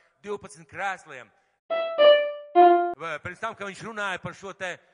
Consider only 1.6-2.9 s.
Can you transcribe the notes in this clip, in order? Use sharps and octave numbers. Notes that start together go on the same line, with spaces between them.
E5
D5
F4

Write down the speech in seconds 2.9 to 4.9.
pirms tam, ka viņš runāja par šo te